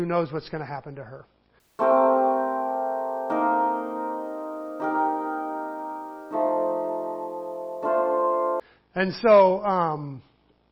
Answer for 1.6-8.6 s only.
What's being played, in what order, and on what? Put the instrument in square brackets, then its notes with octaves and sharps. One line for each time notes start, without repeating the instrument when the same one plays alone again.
[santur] A3 C4 G4 A#4
A#3 D#4 A#4
D#4 G4 A#4
F3 A3 D#4
A3 D4 F4 C5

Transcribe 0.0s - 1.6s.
Who knows what's going to happen to her?